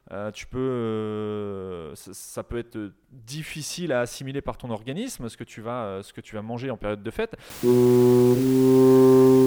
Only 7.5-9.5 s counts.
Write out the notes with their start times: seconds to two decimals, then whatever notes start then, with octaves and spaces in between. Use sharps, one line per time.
7.64 B2
8.36 C3